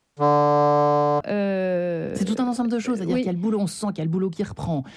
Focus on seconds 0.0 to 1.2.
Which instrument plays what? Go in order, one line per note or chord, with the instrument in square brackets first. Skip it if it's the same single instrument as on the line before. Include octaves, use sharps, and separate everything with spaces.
[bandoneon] D3